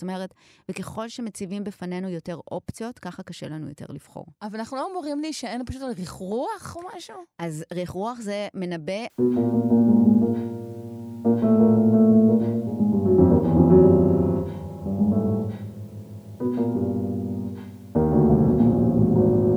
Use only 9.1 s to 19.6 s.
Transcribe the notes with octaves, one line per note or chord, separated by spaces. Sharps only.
B2 B3
A#2 A#3
A#2 A#3
A#2 A#3
G#2 G#3
G#2 G#3
A#2 A#3
A#2 A#3
A2 A3
A#2 A#3
A2 A3
A2 A3
A2 A3
A#2 A#3
A#2 A#3
A#2 A#3
G#2 G#3
G#2 G#3
G2 G3
F#2 F#3
F2 F3
D#2 D#3
E2 E3
F2 F3
F#2 F#3
G2 G3
G2 G3
G#2 G#3
A2 A3
B2 B3
A#2 A#3
G2 G3
D#2 D#3
D2 D3
C2 C3
B1 B2
A#1 A#2
A#1 A#2
A1 A2
G#1 G#2
G#1 G#2
A2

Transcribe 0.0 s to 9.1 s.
אומרת, וככל שמציבים בפנינו יותר אופציות, ככה קשה לנו יותר לבחור. אבל אנחנו לא אמורים להישען פשוט על ריחרוח או משהו? אז ריחרוח זה מנבא